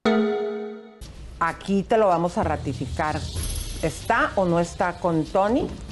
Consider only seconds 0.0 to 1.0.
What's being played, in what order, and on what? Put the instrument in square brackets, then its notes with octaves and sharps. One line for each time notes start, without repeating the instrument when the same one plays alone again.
[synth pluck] A3 G#4 A#4 F#5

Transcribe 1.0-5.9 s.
aquí te lo vamos a ratificar. ¿Está o no está con Tony?